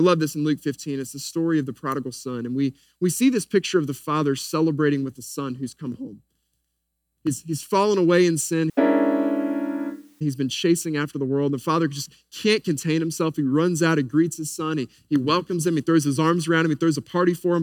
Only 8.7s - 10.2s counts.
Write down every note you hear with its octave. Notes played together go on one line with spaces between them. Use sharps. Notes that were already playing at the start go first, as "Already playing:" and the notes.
G#3 C#4 D4 E4 A#4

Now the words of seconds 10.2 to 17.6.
He's been chasing after the world. The father just can't contain himself. He runs out and greets his son. He, he welcomes him. He throws his arms around him. He throws a party for him.